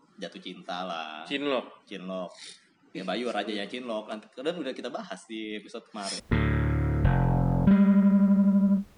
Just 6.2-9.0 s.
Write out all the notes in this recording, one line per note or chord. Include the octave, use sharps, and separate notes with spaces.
D2 A2
F1
G3 G#3